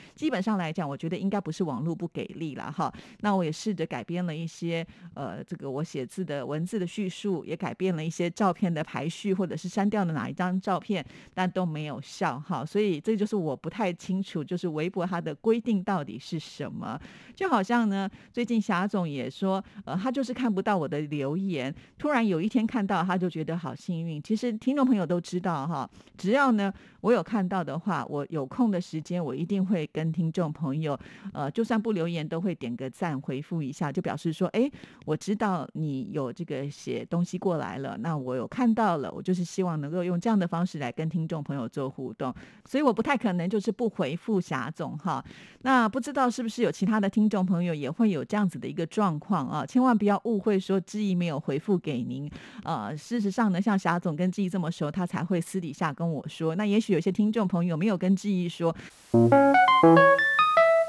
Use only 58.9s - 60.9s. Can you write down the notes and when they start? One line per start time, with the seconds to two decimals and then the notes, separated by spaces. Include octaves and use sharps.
59.14 A#2
59.32 C#4
59.54 F#5
59.68 C6
59.83 E3
59.97 C#5
60.19 A6
60.39 D#6
60.57 E5